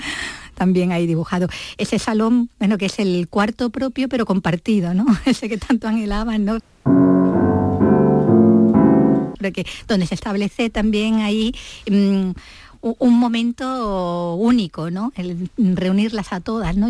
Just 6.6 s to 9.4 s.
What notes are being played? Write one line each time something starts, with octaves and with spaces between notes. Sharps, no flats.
F#1 F#2 C#3
G1 F2 D3
D2 D3 G3 C4
A2 F3 A#3 C#4
D2 C#3 E3 G3 C4